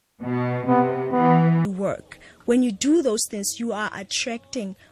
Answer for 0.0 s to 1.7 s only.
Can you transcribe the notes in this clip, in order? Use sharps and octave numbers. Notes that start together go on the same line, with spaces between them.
B2
C3 B3
E3 B3